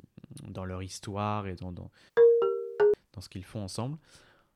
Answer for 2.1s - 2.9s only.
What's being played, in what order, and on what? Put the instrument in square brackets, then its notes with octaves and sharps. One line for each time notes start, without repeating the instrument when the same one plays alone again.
[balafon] A#4
G4
G#4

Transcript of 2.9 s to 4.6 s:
dans ce qu'ils font ensemble.